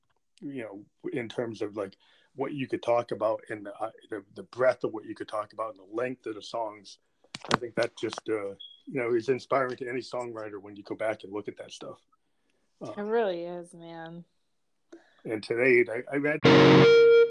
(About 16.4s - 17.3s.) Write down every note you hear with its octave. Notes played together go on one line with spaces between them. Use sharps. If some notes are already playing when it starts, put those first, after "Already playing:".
C#3 F#3 C4 D#4 A#4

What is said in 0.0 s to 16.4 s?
You know, in terms of like what you could talk about and the, uh, the, the breadth of what you could talk about and the length of the songs. I think that just uh, you know is inspiring to any songwriter when you go back and look at that stuff. Uh, it really is, man. And today, I, I mean,